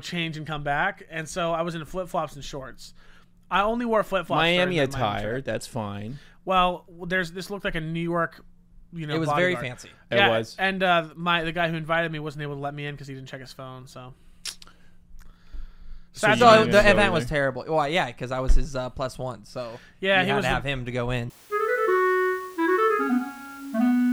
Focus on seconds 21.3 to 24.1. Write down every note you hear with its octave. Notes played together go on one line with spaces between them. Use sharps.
G#4
A4
B4
A4
F#4
E4
F#4
A4
G#4
C#4
B3
C#4
A3
B3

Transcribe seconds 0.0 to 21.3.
change and come back, and so I was in flip flops and shorts. I only wore flip flops. Miami during the attire. trip. That's fine. Well, there's this looked like a New York, you know. it was very bodyguard. fancy. It was. and uh, my the guy who invited me wasn't able to let me in because he didn't check his phone. So. So Sad you the event was terrible. Well, yeah, because I was his uh, plus one. So Yeah, you he had was to the- have him to go in.